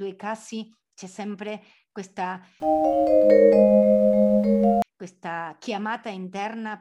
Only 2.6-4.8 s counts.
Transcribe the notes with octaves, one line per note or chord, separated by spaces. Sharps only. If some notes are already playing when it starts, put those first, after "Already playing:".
D#4 D#5 G5
C#5 F5
D#4
C5 D#5
G#3 C5
A#4 C#5
G#3 C5 D#5
G#3
G#3
G#3 A#4 C#5
F5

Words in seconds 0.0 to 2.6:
due i casi c'è sempre questa,